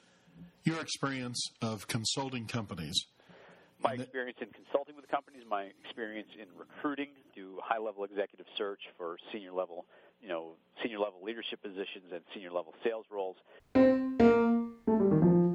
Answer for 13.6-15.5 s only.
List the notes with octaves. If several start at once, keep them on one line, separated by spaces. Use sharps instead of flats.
C4
A#3
A3
G3
D#3
F3